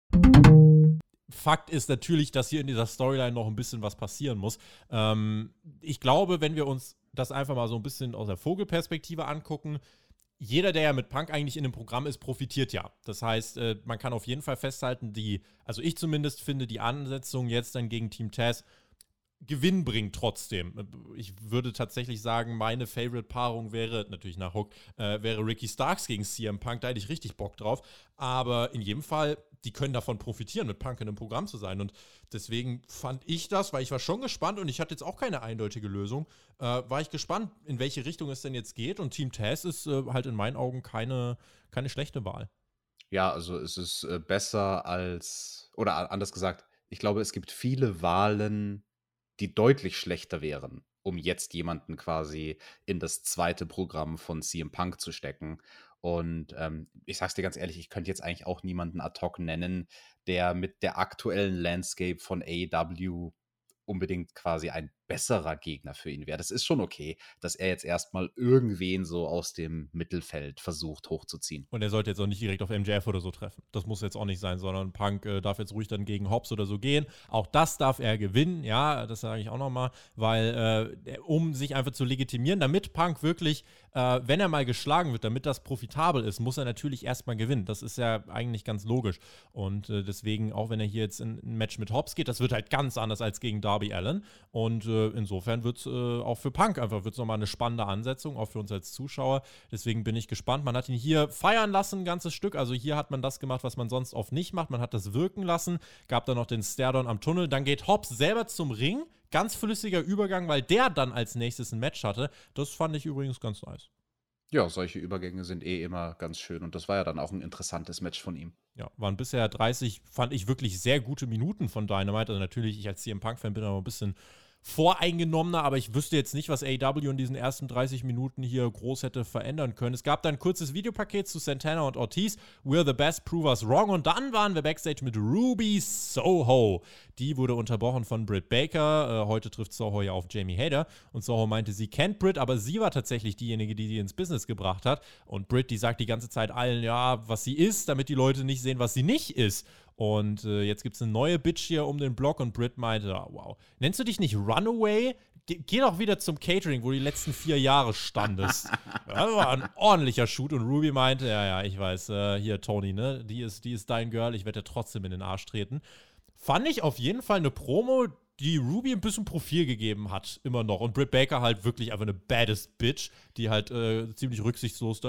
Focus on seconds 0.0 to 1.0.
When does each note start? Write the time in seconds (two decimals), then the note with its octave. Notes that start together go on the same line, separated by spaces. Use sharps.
0.13 F3
0.23 C4
0.34 D3
0.44 D#3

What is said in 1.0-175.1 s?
Fakt ist natürlich, dass hier in dieser Storyline noch ein bisschen was passieren muss. Ähm, ich glaube, wenn wir uns das einfach mal so ein bisschen aus der Vogelperspektive angucken, jeder, der ja mit Punk eigentlich in dem Programm ist, profitiert ja. Das heißt, äh, man kann auf jeden Fall festhalten, die, also ich zumindest finde die Ansetzung jetzt dann gegen Team Taz Gewinn bringt trotzdem. Ich würde tatsächlich sagen, meine Favorite-Paarung wäre, natürlich nach Hook, äh, wäre Ricky Starks gegen CM Punk. Da hätte ich richtig Bock drauf. Aber in jedem Fall, die können davon profitieren, mit Punk in einem Programm zu sein. Und deswegen fand ich das, weil ich war schon gespannt und ich hatte jetzt auch keine eindeutige Lösung, äh, war ich gespannt, in welche Richtung es denn jetzt geht. Und Team Taz ist äh, halt in meinen Augen keine, keine schlechte Wahl. Ja, also es ist äh, besser als, oder anders gesagt, ich glaube, es gibt viele Wahlen, die deutlich schlechter wären, um jetzt jemanden quasi in das zweite Programm von CM Punk zu stecken. Und ähm, ich sag's dir ganz ehrlich, ich könnte jetzt eigentlich auch niemanden ad hoc nennen, der mit der aktuellen Landscape von AEW unbedingt quasi ein besserer Gegner für ihn wäre. Das ist schon okay, dass er jetzt erstmal irgendwen so aus dem Mittelfeld versucht hochzuziehen. Und er sollte jetzt auch nicht direkt auf MJF oder so treffen. Das muss jetzt auch nicht sein, sondern Punk äh, darf jetzt ruhig dann gegen Hobbs oder so gehen. Auch das darf er gewinnen, ja, das sage ich auch nochmal, weil äh, um sich einfach zu legitimieren, damit Punk wirklich, äh, wenn er mal geschlagen wird, damit das profitabel ist, muss er natürlich erstmal gewinnen. Das ist ja eigentlich ganz logisch. Und äh, deswegen, auch wenn er hier jetzt in ein Match mit Hobbs geht, das wird halt ganz anders als gegen Darby Allen. Und äh, insofern wird es äh, auch für Punk einfach wird's nochmal eine spannende Ansetzung, auch für uns als Zuschauer. Deswegen bin ich gespannt. Man hat ihn hier feiern lassen, ein ganzes Stück. Also hier hat man das gemacht, was man sonst oft nicht macht. Man hat das wirken lassen, gab dann noch den Stairdown am Tunnel. Dann geht Hobbs selber zum Ring. Ganz flüssiger Übergang, weil der dann als nächstes ein Match hatte. Das fand ich übrigens ganz nice. Ja, solche Übergänge sind eh immer ganz schön und das war ja dann auch ein interessantes Match von ihm. Ja, waren bisher 30, fand ich wirklich sehr gute Minuten von Dynamite. Also natürlich, ich als CM Punk-Fan bin aber ein bisschen voreingenommener, aber ich wüsste jetzt nicht, was AEW in diesen ersten 30 Minuten hier groß hätte verändern können. Es gab dann ein kurzes Videopaket zu Santana und Ortiz, We're the best, prove us wrong. Und dann waren wir backstage mit Ruby Soho. Die wurde unterbrochen von Britt Baker. Äh, heute trifft Soho ja auf Jamie Hader. Und Soho meinte, sie kennt Britt, aber sie war tatsächlich diejenige, die sie ins Business gebracht hat. Und Britt, die sagt die ganze Zeit allen, ja, was sie ist, damit die Leute nicht sehen, was sie nicht ist. Und äh, jetzt gibt es eine neue Bitch hier um den Block und Britt meinte, oh, wow, nennst du dich nicht Runaway? Ge geh doch wieder zum Catering, wo du die letzten vier Jahre standest. das war ein ordentlicher Shoot und Ruby meinte, ja, ja, ich weiß, äh, hier Tony, ne, die ist, die ist dein Girl, ich werde dir trotzdem in den Arsch treten. Fand ich auf jeden Fall eine Promo, die Ruby ein bisschen Profil gegeben hat, immer noch. Und Britt Baker halt wirklich einfach eine baddest Bitch, die halt äh, ziemlich rücksichtslos dann